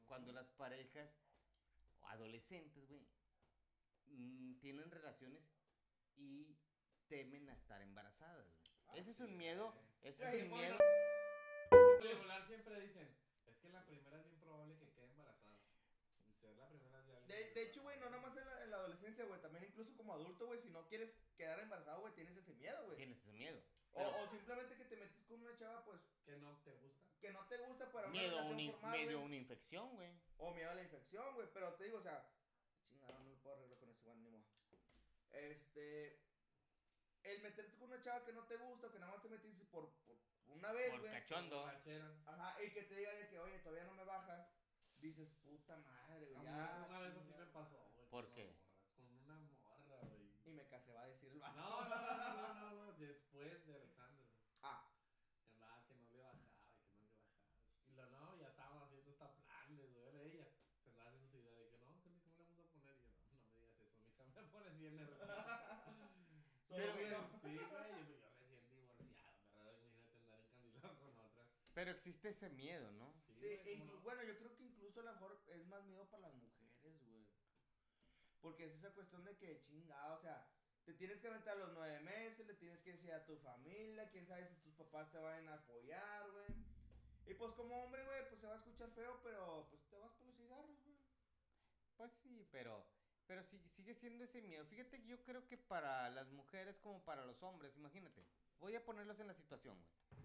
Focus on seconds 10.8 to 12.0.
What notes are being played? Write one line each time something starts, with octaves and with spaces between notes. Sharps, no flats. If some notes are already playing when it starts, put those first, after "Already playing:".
Already playing: D5
B4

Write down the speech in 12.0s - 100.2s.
regular siempre dicen, es que la primera es bien probable que quede embarazada. Y ser la primera es de alguien. De, de hecho, güey, no nada más en la, en la adolescencia, güey, también incluso como adulto, güey, si no quieres quedar embarazado, güey, tienes ese miedo, güey. Tienes ese miedo. O, o simplemente que te metes con una chava, pues, Que no te gusta. que no te gusta para una Miedo a relación una, in- formal, medio a güey. una infección, güey. O miedo a la infección, güey. Pero te digo, o sea, chingada, no lo puedo arreglar con ese güey, ni modo. Este. El meterte con una chava que no te gusta, o que nada más te metiste por, por una vez, Por güey. cachondo. Borrachera. Ajá, y que te diga de que, oye, todavía no me baja. Dices, puta madre, A güey. ya, una vez así me pasó, güey. ¿Por con qué? una morra, Con una morra, güey. Y me casé, va a decir el vato. No, no, no, no, no, no, después de Alexander. Ah, Que andaba que no le bajaba, y que no le bajaba. Y lo no, ya estábamos haciendo hasta planes, güey. era Ella se andaba haciendo su idea de que no, que ¿cómo le vamos a poner? Y yo, no, no me digas eso, mija, me pones bien nerviosa. Pero, güey, Sí, güey, yo, yo recién divorciado, pero imagínate andar encandilado con otra. Pero existe ese miedo, ¿no? Sí, güey, inclu- ¿cómo no? bueno, yo creo que incluso a lo mejor es más miedo para las mujeres, güey. Porque es esa cuestión de que chingada, o sea, te tienes que aventar los nueve meses, le tienes que decir a tu familia, quién sabe si tus papás te van a apoyar, güey. Y pues como hombre, güey, pues se va a escuchar feo, pero pues te vas por los cigarros, güey. Pues sí, pero, pero sí, sigue siendo ese miedo. Fíjate que yo creo que para las mujeres como para los hombres, imagínate. Voy a ponerlos en la situación, güey.